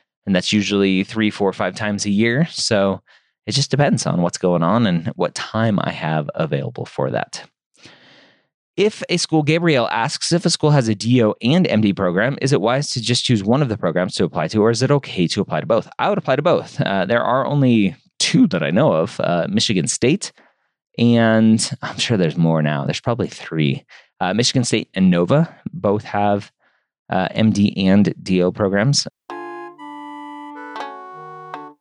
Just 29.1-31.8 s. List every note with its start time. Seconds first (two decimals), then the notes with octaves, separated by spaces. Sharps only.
29.30 D3 F4 G#5
29.78 D4 B5
30.55 A4 B4
30.76 A3 C#4 F#4
31.13 D#3
31.54 D3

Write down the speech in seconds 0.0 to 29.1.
and that's usually three, four, five times a year. So it just depends on what's going on and what time I have available for that. If a school, Gabrielle asks if a school has a DO and MD program, is it wise to just choose one of the programs to apply to, or is it okay to apply to both? I would apply to both. Uh, there are only two that I know of uh, Michigan State, and I'm sure there's more now. There's probably three. Uh, Michigan State and Nova both have uh, MD and DO programs.